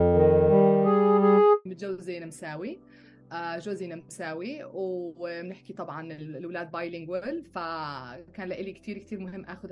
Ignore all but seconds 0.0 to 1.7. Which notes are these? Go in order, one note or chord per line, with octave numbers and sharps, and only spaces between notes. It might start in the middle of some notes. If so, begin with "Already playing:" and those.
Already playing: F2
D#3
G3
G#4
G#4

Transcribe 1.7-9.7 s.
متجوزة نمساوي. جوزي نمساوي وبنحكي طبعا الأولاد bilingual فكان لي كثير كثير مهم آخذ